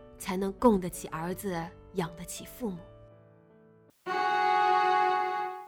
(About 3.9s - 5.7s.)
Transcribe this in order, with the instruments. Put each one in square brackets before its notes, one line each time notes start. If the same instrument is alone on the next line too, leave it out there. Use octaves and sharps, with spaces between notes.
[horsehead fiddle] F#4 G#4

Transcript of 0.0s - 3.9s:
才能供得起儿子，养得起父母。